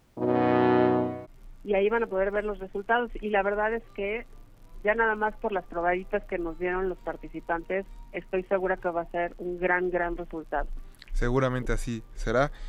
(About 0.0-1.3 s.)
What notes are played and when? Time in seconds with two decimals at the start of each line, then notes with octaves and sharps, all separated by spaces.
0.19 F#2 B2 F#3 D#4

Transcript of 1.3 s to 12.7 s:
y ahí van a poder ver los resultados. Y la verdad es que ya nada más por las probaditas que nos dieron los participantes, estoy segura que va a ser un gran, gran resultado. Seguramente así será.